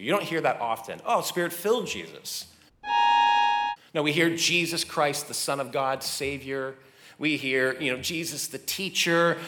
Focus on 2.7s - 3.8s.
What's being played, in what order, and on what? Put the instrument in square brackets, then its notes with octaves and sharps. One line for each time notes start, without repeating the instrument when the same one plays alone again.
[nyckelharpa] G#5 A#5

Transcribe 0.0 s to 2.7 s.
You don't hear that often. Oh, spirit filled Jesus.